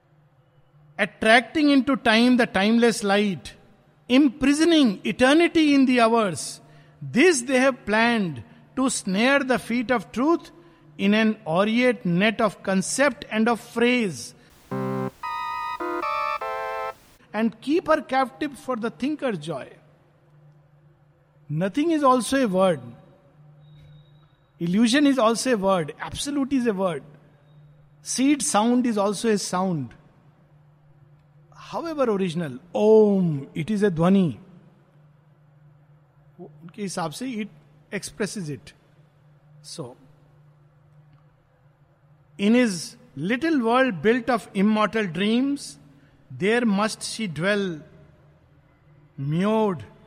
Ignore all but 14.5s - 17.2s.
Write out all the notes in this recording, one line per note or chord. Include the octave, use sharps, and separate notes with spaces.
C3 G3
A#5 B5 D#6
D#4 F4 B4
D5 D#5 A5 C#6 D6 E6
A4 C5 E5 G5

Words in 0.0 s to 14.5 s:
Attracting into time the timeless light imprisoning eternity in the this they have plan to snare the feet of truth in an aureate net of concept and of phrase